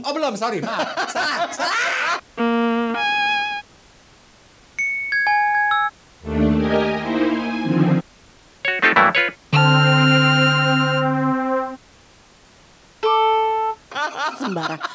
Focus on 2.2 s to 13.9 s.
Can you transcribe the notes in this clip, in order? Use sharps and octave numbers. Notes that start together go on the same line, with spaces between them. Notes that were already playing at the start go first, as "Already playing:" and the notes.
A#3
G#5
C#7
G#6
G#5
G#6
E6
D#2 A3 D4
G4 A#4 D#5 G#5
A#3 D#4 E4 C5
G#5
D3 D#3 F3 C4
F#4 C#5
A3 C4 D#4 F4 G4 A4
G2 E3 F#3 A3 A#3 E4
F4 B4 C#5
D3 C4 A5 F6
A4 D6